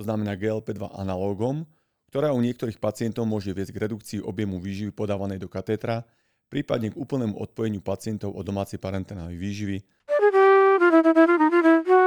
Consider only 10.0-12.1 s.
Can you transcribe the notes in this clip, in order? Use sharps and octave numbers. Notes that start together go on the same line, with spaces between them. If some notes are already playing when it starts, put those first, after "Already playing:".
D5
G#4
G4
F4
E4
E4
E4
F4
D#4
F4
E4
F#4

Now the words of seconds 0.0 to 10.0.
znamená GLP-2 analógom, ktorá u niektorých pacientov môže viesť k redukcii objemu výživy podávanej do katétra, prípadne k úplnému odpojeniu pacientov od domácej parenterálnej výživy,